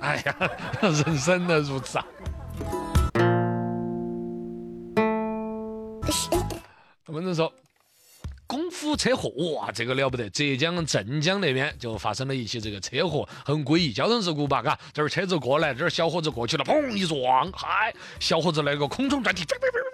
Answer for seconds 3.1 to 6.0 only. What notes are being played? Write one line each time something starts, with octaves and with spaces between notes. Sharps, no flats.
A#2 F3
A3